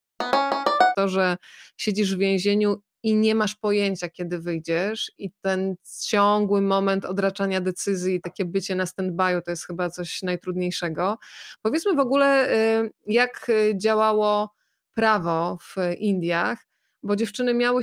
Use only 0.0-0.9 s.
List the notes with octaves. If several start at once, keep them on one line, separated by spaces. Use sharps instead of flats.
B3
C#4
C#4
D5
F#5